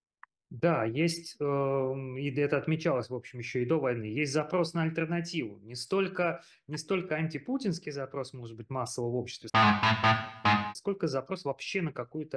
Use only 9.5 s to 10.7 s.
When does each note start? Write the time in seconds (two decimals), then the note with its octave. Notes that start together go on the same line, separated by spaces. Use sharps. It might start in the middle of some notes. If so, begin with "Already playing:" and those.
9.55 A2
9.62 G#2
9.83 A2
10.04 A2
10.45 G#2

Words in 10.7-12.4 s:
сколько запрос вообще на какую-то